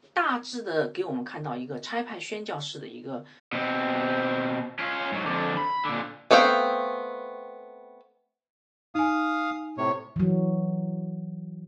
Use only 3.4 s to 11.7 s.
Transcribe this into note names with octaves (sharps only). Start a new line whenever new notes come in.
B2 C4
C#4 F4
G#2 F#3
F2 D3
B5
A#2 D3
A3 B3 C4 F5 G5
D#4 F5 G#5 D#6
A2 C3 C#5
E3 F#3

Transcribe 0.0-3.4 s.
大致的给我们看到一个差派宣教士的一个